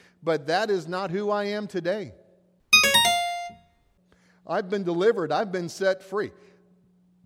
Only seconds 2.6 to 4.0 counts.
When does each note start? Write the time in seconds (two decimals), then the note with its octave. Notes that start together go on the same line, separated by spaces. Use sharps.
2.73 D#6
2.84 C#5
2.94 A#5
3.05 F5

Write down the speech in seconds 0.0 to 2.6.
but that is not who I am today.